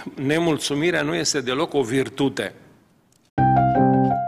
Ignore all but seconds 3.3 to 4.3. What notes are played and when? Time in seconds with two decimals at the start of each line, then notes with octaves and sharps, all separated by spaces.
3.38 C2 G5
3.56 F5
3.75 C3 G3 C4 G5
3.93 G5
4.10 F5